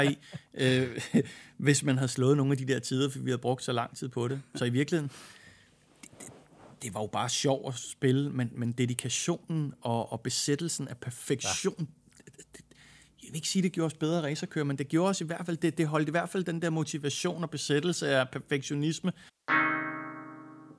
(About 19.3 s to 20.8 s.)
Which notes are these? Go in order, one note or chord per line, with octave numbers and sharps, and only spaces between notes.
C3 D#3 A3 C#4 D#4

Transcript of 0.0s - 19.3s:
i, øh, hvis man havde slået nogle af de der tider, for vi havde brugt så lang tid på det. Så i virkeligheden, det, det var jo bare sjov at spille, men, men dedikationen og, og besættelsen af perfektion, ja. det, det, jeg vil ikke sige, det gjorde os bedre racerkører, men det gjorde os i hvert fald, det, det holdt i hvert fald den der motivation og besættelse af perfektionisme,